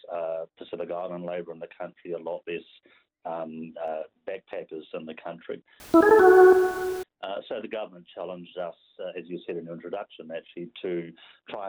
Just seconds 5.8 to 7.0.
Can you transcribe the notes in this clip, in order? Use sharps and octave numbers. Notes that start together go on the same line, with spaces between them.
E4
G#4
A4
F#4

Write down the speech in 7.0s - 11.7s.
Uh, so the government challenged us, uh, as you said in your introduction, actually, to try